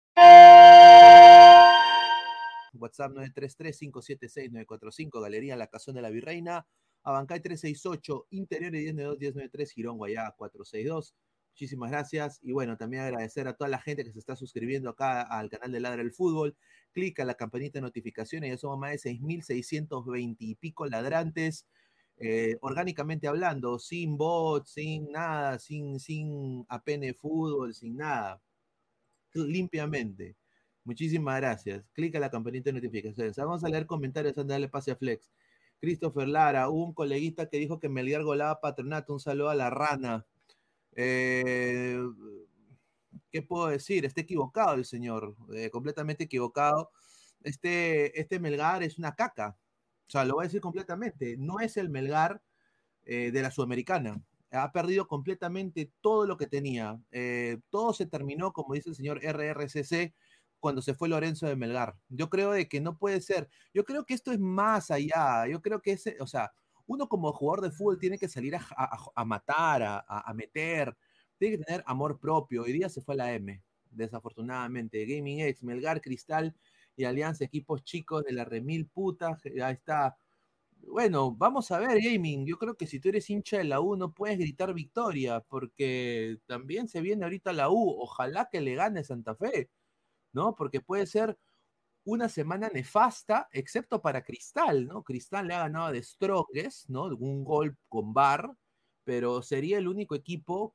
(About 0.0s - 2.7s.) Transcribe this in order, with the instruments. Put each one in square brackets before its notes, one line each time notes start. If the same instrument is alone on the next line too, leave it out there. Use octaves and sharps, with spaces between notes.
[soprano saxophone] F4 [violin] A#5 G6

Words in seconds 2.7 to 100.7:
WhatsApp 933-576-945, Galería La Cazón de la Virreina, Abancay 368, Interiores 1092-1093, Girón Guayá 462. Muchísimas gracias. Y bueno, también agradecer a toda la gente que se está suscribiendo acá al canal de Ladra el Fútbol. Clica la campanita de notificaciones. Ya somos más de 6.620 y pico ladrantes. Eh, orgánicamente hablando, sin bots, sin nada, sin, sin APN fútbol, sin nada, limpiamente. Muchísimas gracias. Clica la campanita de notificaciones. Vamos a leer comentarios antes de darle pase a Flex. Christopher Lara, un coleguista que dijo que Melgar golaba patronato. Un saludo a la rana. Eh, ¿Qué puedo decir? Está equivocado el señor, eh, completamente equivocado. Este, este Melgar es una caca. O sea, lo voy a decir completamente. No es el Melgar eh, de la Sudamericana. Ha perdido completamente todo lo que tenía. Eh, todo se terminó, como dice el señor RRCC, cuando se fue Lorenzo de Melgar. Yo creo de que no puede ser. Yo creo que esto es más allá. Yo creo que ese, o sea, uno como jugador de fútbol tiene que salir a, matar, a, meter, tiene que tener amor propio. Hoy día se fue la M, desafortunadamente. Gaming X, Melgar, Cristal y Alianza, equipos chicos de la remil puta, ahí está. Bueno, vamos a ver, Gaming. Yo creo que si tú eres hincha de la U, no puedes gritar victoria, porque también se viene ahorita la U. Ojalá que le gane Santa Fe, ¿no? Porque puede ser una semana nefasta, excepto para Cristal, ¿no? Cristal le ha ganado de Strongest, ¿no? Un gol con bar, pero sería el único equipo